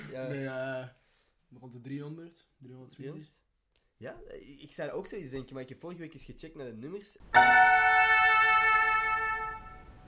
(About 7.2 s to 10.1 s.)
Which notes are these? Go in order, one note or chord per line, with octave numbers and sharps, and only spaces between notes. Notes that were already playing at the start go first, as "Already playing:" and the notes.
A4 F#5 A#5 A6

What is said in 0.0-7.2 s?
Ja, Nee, rond de 300, 320. 300? Ja, ik zou ook zoiets denken, maar ik heb vorige week eens gecheckt naar de nummers